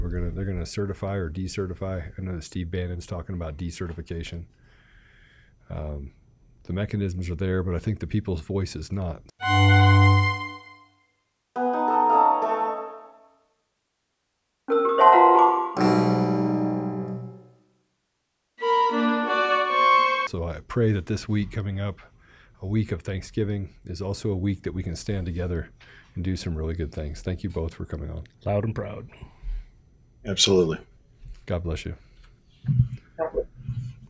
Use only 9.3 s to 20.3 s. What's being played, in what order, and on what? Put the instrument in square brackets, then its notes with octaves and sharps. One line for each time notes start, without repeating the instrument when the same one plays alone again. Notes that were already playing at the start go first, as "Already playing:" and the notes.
[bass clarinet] G2 [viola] F#5 C6
[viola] C6
[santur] B3 G#5
D#4 A5
A4 D#5 A#5
C#4 A4 D#5 F5
A3 A4 A5 C#6
[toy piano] C#4 A#4 E6
G4 D#6
C5 C#5 E5 F#5 A5 C6
F4 F#4 B4 F5 F#5 A#5
G4 A5 B5 D6
[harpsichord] B1 B2 [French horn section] G#2 G3
[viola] A#4 B5
A#3 D4
F#4 D5
C5 C#6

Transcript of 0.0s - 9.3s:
We're gonna they're gonna certify or decertify. I know that Steve Bannon's talking about decertification. Um, the mechanisms are there, but I think the people's voice is not.